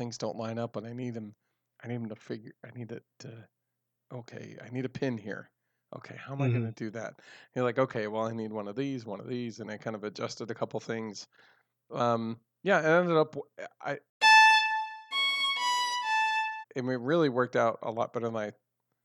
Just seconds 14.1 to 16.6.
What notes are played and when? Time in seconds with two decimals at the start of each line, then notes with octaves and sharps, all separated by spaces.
14.22 A5
15.13 C#6
15.58 B5
16.04 A5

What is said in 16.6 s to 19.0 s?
It really worked out a lot better than I.